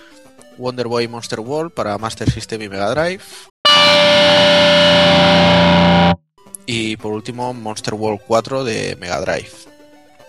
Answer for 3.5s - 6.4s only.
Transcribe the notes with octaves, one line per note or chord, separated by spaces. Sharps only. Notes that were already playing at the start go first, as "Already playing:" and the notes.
F2 D5